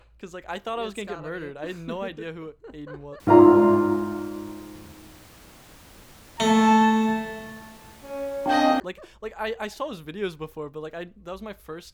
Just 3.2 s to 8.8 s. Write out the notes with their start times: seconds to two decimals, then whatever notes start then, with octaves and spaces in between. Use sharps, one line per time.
3.27 G#2 F4 D5 A#5 C6
6.40 A3 A5
8.03 C#4
8.46 A#3 C4 D4 D#5 F5 G5 G#5 G6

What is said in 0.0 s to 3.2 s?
Cause like I thought I was It's gonna get be. murdered. I had no idea who Aiden was.